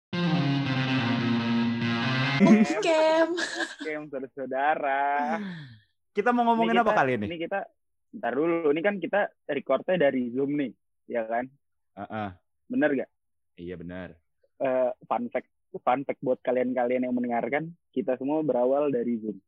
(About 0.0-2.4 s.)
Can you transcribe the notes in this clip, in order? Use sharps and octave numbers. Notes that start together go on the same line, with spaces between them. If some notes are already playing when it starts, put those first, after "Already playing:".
F3
D#3
C#3
C3
C3
C3
A#2
A#2
A#2
A#2
C3
C#3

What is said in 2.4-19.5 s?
cam. Cam. Oke, saudara-saudara. Kita mau ngomongin Ini apa kita- kali ini? Ini kita ntar dulu. Ini kan kita recordnya dari Zoom nih, ya kan? Heeh. Bener gak? Iya benar. Eh, fun fact fun fact buat kalian-kalian yang mendengarkan kita semua berawal dari Zoom.